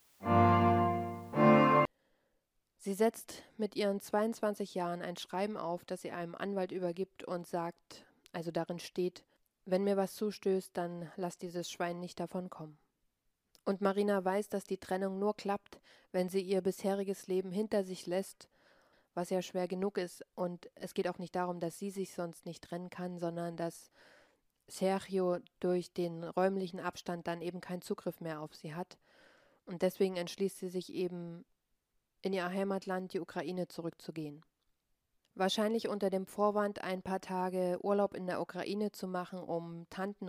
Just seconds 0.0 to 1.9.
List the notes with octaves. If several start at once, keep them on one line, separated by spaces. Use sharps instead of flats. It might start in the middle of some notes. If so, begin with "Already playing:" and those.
G2 F3 A#3 D4 F4
D3 A3 C4 F4